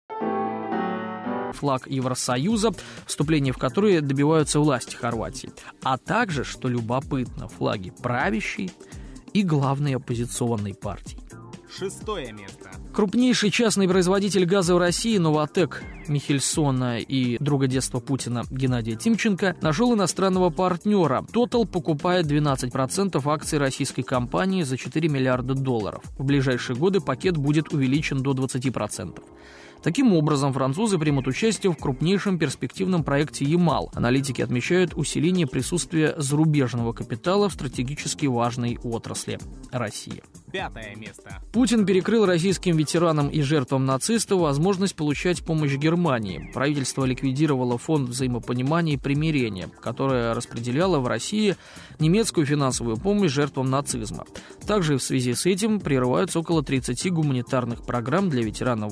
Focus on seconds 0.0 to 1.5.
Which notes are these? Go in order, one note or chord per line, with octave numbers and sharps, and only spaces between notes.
A4
A2 E3 A3 G4
E4
G4
A2 F#3 A3 F#4
E2 B2 G3